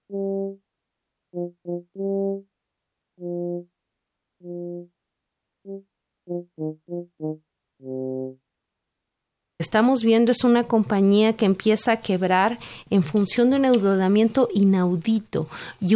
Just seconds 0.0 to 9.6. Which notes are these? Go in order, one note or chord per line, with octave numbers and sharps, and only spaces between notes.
G3
F3
F3
G3
F3
F3
G3
F3
D#3
F3
D#3
C3